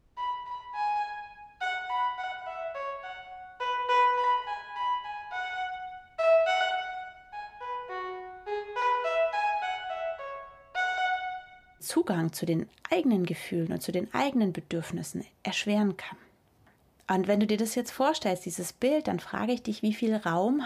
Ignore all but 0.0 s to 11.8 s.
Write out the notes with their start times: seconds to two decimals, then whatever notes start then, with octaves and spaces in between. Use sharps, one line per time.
0.17 B5
0.46 B5
0.75 G#5
1.61 F#5
1.90 B5
2.18 F#5
2.46 E5
2.75 C#5
3.03 F#5
3.60 B4
3.89 B4
4.18 B5
4.47 G#5
4.76 B5
5.04 G#5
5.32 F#5
6.19 E5
6.46 F#5
7.33 G#5
7.61 B4
7.89 F#4
8.46 G#4
8.76 B4
9.04 E5
9.33 G#5
9.62 F#5
9.89 E5
10.18 C#5
10.75 F#5